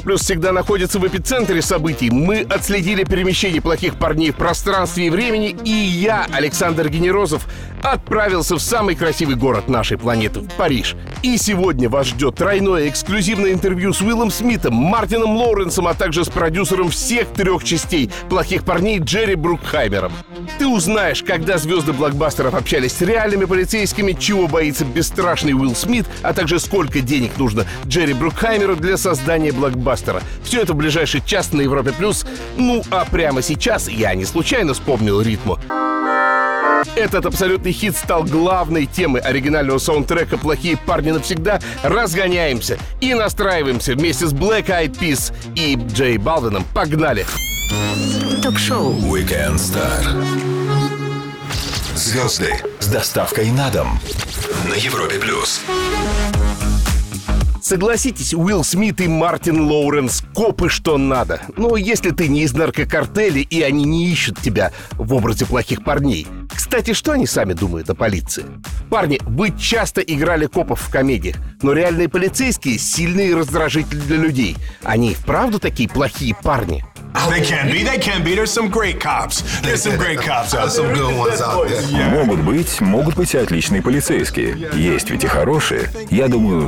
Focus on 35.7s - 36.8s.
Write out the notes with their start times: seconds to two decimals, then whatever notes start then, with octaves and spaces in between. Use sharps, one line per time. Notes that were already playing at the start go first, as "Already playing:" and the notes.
Already playing: C4 D#4 G4
36.02 C4 G4 A#4 D5
36.61 D4 F4 A4 D#5